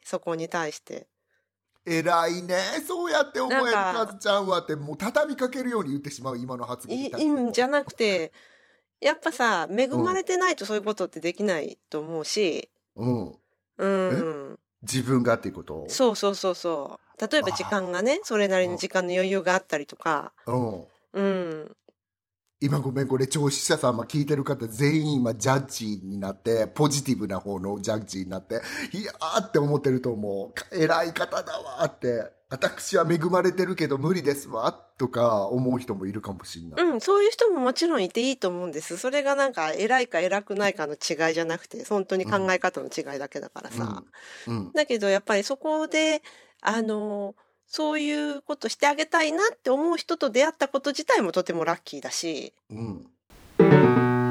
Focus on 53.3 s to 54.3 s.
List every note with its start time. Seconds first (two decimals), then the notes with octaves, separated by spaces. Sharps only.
53.59 E3 G3
53.71 D3 F#3
53.83 B2
53.96 B2